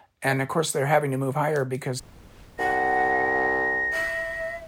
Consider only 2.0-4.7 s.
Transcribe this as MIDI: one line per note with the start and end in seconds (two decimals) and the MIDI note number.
2.59 4.05 36
2.59 3.47 78
2.59 4.53 94
3.92 4.56 76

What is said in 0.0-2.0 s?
and of course, they're having to move higher because